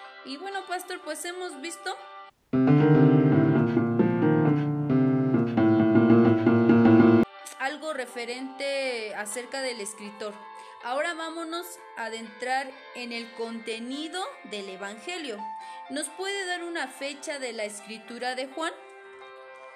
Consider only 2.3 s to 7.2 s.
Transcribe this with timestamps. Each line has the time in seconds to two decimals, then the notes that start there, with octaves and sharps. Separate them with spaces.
2.53 C3
2.67 D3
2.80 D#3
2.95 C3
3.32 A2
3.55 A#2
3.77 A#2
3.99 F3
4.22 D#3
4.45 D3
4.90 C3
5.34 A#2
5.57 A2
5.79 A2
5.95 A#2
6.10 A#2
6.25 A2
6.46 A#2
6.69 A#2
6.85 A2
7.00 A#2